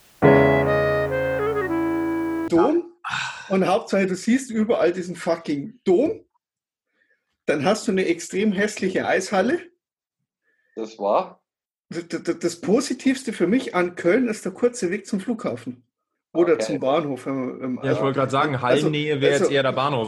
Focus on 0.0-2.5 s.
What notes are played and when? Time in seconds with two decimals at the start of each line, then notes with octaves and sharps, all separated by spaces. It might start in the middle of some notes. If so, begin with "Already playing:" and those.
0.22 E2 C#3 G#3 C#4 E5
0.65 D#5
1.09 C5
1.39 G#4
1.46 A4
1.54 G#4
1.61 F#4
1.68 E4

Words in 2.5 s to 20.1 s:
Dom und Hauptsache du siehst überall diesen fucking Dom. Dann hast du eine extrem hässliche Eishalle. Das war? Das, das, das Positivste für mich an Köln ist der kurze Weg zum Flughafen. Oder okay. zum Bahnhof. Im, ja, ich wollte gerade sagen, Hallennähe also, wäre also, jetzt eher der Bahnhof.